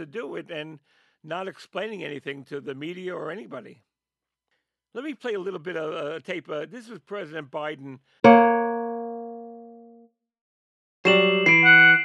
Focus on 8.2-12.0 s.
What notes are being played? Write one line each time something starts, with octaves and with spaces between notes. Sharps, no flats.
A#3 C#5 F#5
F#3 G3 C7 E7 F#7
E3 C7 D7
F#5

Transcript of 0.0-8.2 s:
to do it and not explaining anything to the media or anybody. Let me play a little bit of a uh, tape. Uh, this was President Biden